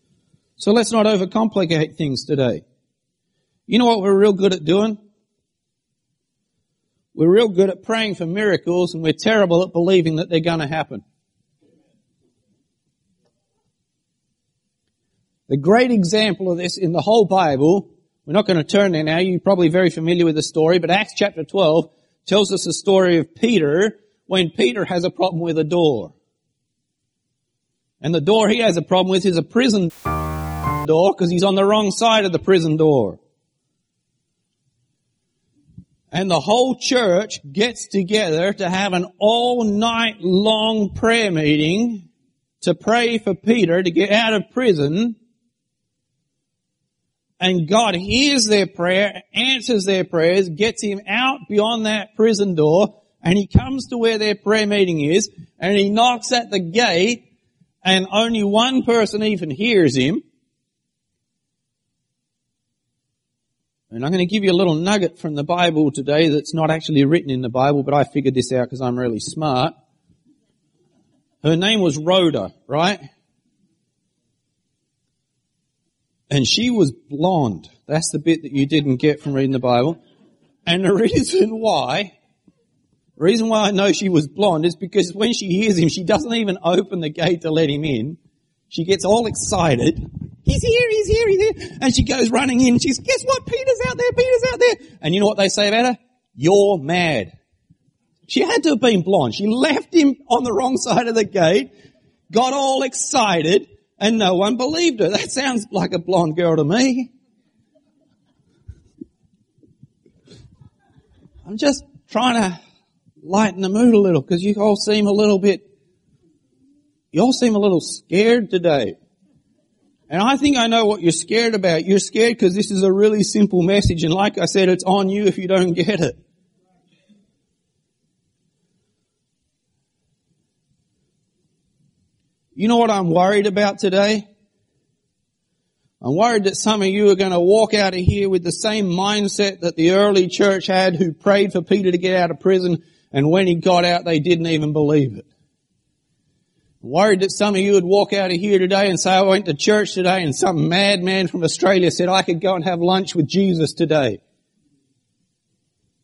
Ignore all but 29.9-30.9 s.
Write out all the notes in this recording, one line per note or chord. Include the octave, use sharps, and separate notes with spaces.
D#2 D#3 D6
D3 C6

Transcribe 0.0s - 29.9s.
So let's not overcomplicate things today. You know what we're real good at doing? We're real good at praying for miracles and we're terrible at believing that they're going to happen. The great example of this in the whole Bible, we're not going to turn there now, you're probably very familiar with the story, but Acts chapter 12 tells us the story of Peter when Peter has a problem with a door. And the door he has a problem with is a prison